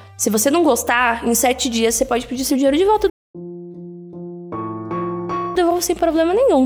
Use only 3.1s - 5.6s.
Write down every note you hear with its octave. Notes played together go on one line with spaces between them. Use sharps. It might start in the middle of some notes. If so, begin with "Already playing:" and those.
F3
F3
F3
A2 C#6
F3 C#6
F4 C#6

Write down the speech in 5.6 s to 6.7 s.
devolvo sem problema nenhum.